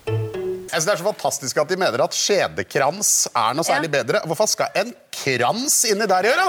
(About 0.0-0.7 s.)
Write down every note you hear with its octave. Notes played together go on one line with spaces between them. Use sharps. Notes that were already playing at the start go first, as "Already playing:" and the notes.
A2 A4
F#3